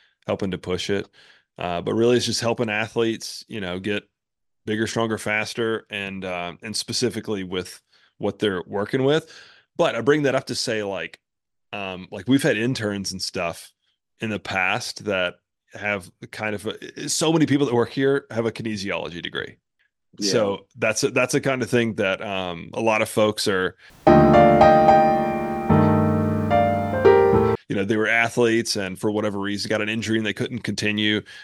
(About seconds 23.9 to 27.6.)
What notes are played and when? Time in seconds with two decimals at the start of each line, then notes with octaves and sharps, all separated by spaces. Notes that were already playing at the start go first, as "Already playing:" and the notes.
24.07 D#2 D3 F3 A3 D#5 G5
24.33 D5 F5
24.61 D#5 G5
24.88 D#5 G5
25.69 G2 D#3 A3
26.51 D5 F5
26.93 C5
27.05 G4 A#4
27.33 A2 A3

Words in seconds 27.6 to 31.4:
you know, they were athletes and for whatever reason got an injury and they couldn't continue,